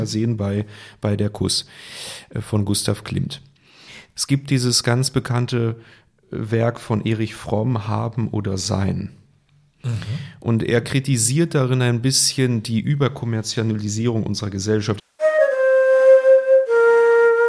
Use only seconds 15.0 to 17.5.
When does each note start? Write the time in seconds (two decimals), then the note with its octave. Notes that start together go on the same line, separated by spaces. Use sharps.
15.21 D#5
15.40 C#5
15.50 C5
16.67 A#4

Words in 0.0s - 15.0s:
ja sehen bei, bei der Kuss äh, von Gustav Klimt. Es gibt dieses ganz bekannte Werk von Erich Fromm, Haben oder Sein. Und er kritisiert darin ein bisschen die Überkommerzialisierung unserer Gesellschaft.